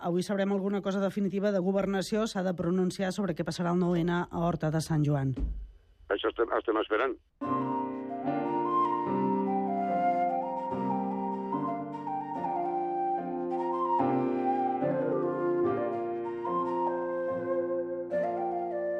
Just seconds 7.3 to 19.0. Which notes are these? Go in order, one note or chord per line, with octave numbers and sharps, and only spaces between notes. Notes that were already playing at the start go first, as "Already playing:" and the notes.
C3 A#3 D4 C6
A#5
F5
D3 A#3 D4 F4 G5
A#5
C6
A#5
C3 G3 D4
G5
F5
F3 C4 F4
G5
A#5
A#5
C3 G3 A#3 A#5
G5
A#5
A#5
D3 A#3 D4 C6
F5
A#5
G5
A#5
F3 D4 F4 A#5
G5
F5
G5
F3 C4 F4
G5
A#5
C6
A#5
C3 A#3 D4 F4 G5
D3 F3 C4 D5
C5
A#4
G4
F4
A#2 A#3 F4 G4
D5
F5
A#5
F3 C4 F4 C6
A#5
C5
A#2 F3 C4 F4
F3 A#3 F4 D5
F5
G5
F5
D5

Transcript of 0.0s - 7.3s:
Avui sabrem alguna cosa definitiva de governació. S'ha de pronunciar sobre què passarà el 9-N a Horta de Sant Joan. Això estem, estem esperant.